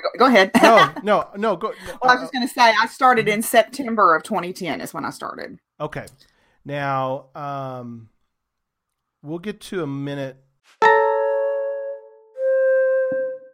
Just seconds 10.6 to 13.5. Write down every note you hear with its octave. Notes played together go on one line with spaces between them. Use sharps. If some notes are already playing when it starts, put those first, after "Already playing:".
A4 C#5 A5 A#5
C5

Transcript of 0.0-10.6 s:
Go, go ahead. no, no, no. Go. well, I was just going to say I started in September of 2010 is when I started. Okay. Now, um, we'll get to a minute.